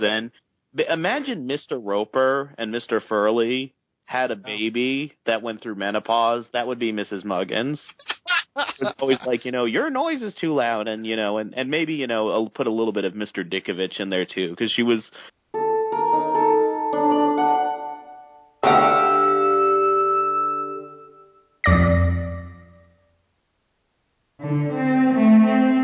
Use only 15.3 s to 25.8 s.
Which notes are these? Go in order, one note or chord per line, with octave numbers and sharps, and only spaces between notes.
A4
A#4
D#4
A4
D4
D5
F#5
D3 A3 D4 G4 F5 F#5 E6
F2 D5 A#6
D3
C4
A3
C4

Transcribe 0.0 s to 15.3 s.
And b- imagine Mr. Roper and Mr. Furley had a baby that went through menopause. That would be Mrs. Muggins. Was always like, you know, your noise is too loud, and you know, and and maybe you know, I'll put a little bit of Mr. Ditkovich in there too, because she was